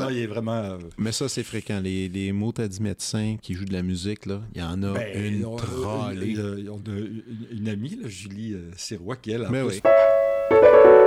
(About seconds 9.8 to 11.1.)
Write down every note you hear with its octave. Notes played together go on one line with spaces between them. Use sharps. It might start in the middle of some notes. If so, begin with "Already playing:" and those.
C#5 E5
A4 C#5
B4 D5
A4 C#5
F#4 A4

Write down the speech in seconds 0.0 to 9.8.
non, il est vraiment... euh, Mais ça, c'est fréquent. Les, les motadis médecins qui jouent de la musique, là, il y en a Ben, une on, trollée. a une, une amie, là, Julie euh, Sirois, qui, elle, en Ben plus, oui.